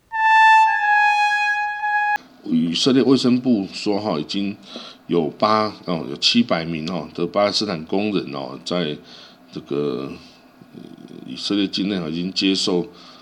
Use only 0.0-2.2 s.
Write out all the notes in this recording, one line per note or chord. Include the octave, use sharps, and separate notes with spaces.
A5
G#5
G#5